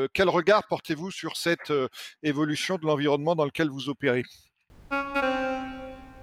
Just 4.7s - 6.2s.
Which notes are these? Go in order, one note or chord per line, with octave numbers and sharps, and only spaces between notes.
C#4
C#4
C4